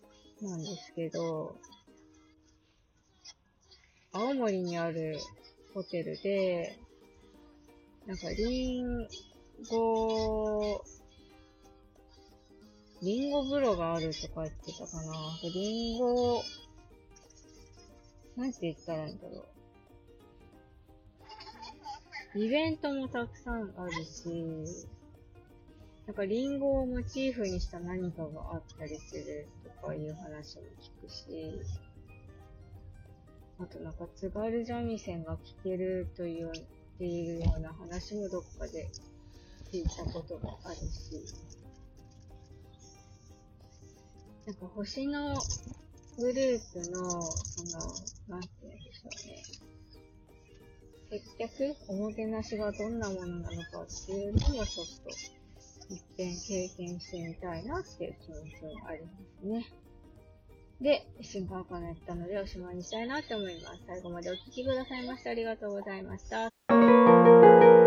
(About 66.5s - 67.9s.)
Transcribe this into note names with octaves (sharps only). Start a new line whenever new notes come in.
A#3 C#5
C#5
B4
F3 A#4
A#4
G#4 B4
A#4